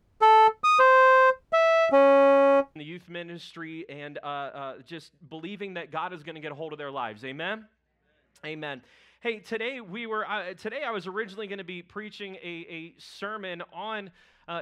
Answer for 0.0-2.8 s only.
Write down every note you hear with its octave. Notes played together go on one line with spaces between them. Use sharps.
A4
D#6
C5
E5
C#4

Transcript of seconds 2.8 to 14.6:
the youth ministry and uh, uh, just believing that God is going to get a hold of their lives. Amen. Amen. Hey, today we were uh, today I was originally going to be preaching a, a sermon on uh,